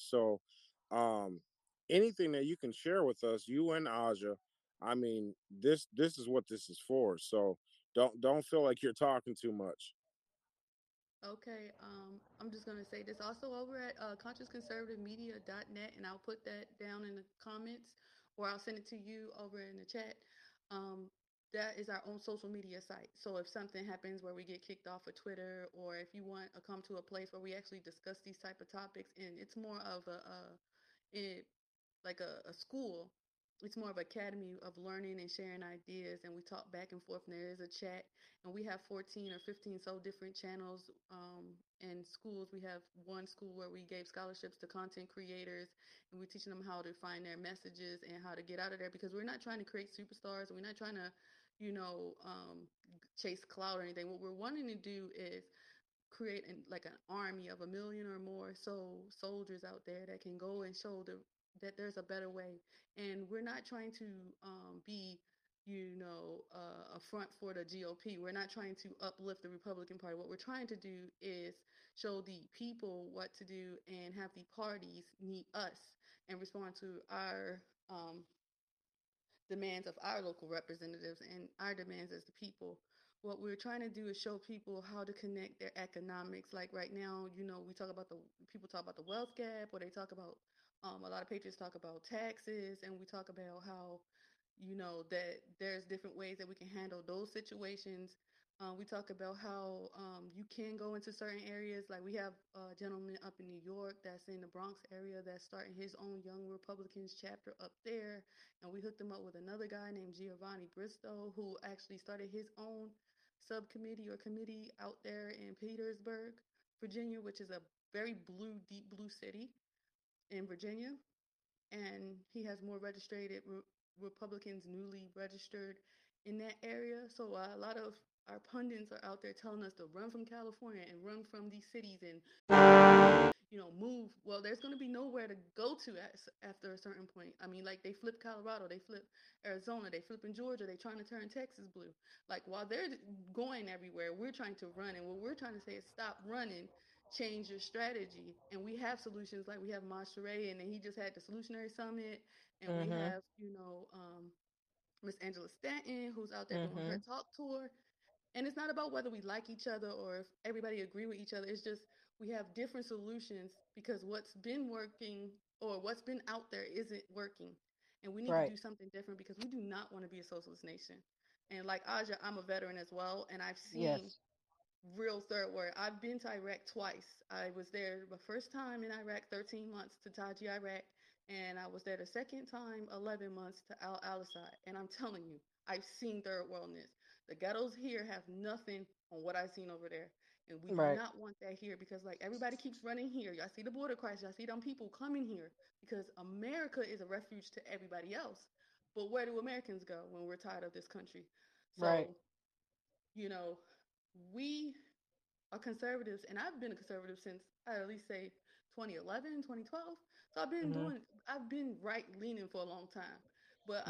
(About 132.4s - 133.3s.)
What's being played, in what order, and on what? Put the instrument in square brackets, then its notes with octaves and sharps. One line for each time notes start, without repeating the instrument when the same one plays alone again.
[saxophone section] D#2 D3 [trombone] G3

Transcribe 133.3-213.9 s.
you know move. Well, there's going to be nowhere to go to at, after a certain point. I mean, like they flip Colorado, they flip Arizona, they flip in Georgia, they trying to turn Texas blue. Like while they're going everywhere, we're trying to run, and what we're trying to say is stop running change your strategy. And we have solutions like we have Mashere, and then he just had the Solutionary Summit, and mm-hmm. we have you know um, Miss Angela Stanton who's out there mm-hmm. doing her mm-hmm. talk tour. And it's not about whether we like each other or if everybody agree with each other. It's just we have different solutions because what's been working or what's been out there isn't working. And we need right. to do something different because we do not want to be a socialist nation. And like Aja, I'm a veteran as well, and I've seen yes real third world. I've been to Iraq twice. I was there the first time in Iraq, 13 months to Taji, Iraq, and I was there the second time, 11 months to Al Asad. And I'm telling you, I've seen third worldness. The ghettos here have nothing on what I've seen over there. And we right. do not want that here because like everybody keeps running here. Y'all see the border crisis, y'all see them people coming here because America is a refuge to everybody else. But where do Americans go when we're tired of this country? So, right. you know, we are conservatives, and I've been a conservative since I at least say 2011, 2012. So I've been mm-hmm. doing, I've been right leaning for a long time. But mm-hmm.